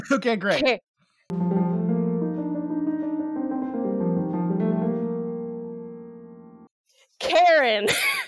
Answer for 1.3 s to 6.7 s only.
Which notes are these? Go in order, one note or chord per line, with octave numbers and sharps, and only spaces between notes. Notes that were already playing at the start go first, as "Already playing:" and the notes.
Already playing: F3 G3
F3
G3
F3
A3
A#3
D#4
D4
D4
D#4
D#4
D4
D4
C4
C4
C4
A#3
G3
F3
D#3
F3
G3
A3
A3
A#3